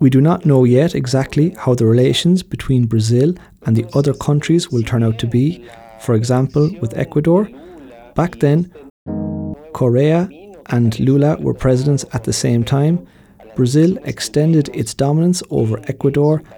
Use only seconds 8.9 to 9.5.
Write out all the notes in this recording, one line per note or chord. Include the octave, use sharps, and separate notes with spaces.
F2 D#3 G#3 B3 D#4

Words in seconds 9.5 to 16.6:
Correa and Lula were presidents at the same time. Brazil extended its dominance over Ecuador